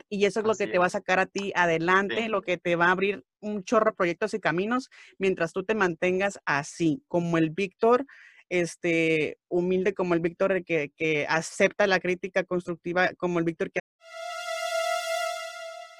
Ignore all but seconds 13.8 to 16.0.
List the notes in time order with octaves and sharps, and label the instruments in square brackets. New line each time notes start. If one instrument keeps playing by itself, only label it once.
[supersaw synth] E5 F5